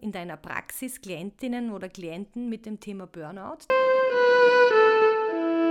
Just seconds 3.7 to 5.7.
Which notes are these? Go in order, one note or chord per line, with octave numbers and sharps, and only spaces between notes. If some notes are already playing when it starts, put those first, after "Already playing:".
Already playing: C5
B4
A4
E4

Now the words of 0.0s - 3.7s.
in deiner Praxis Klientinnen oder Klienten mit dem Thema Burnout,